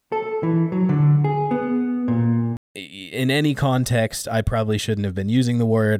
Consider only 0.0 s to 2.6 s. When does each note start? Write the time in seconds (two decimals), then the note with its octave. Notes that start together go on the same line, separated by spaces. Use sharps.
0.12 A4
0.43 E3
0.72 F#3
0.89 D3
1.24 G#4
1.51 B3
2.08 A#2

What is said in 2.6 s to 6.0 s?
in any context I probably shouldn't have been using the word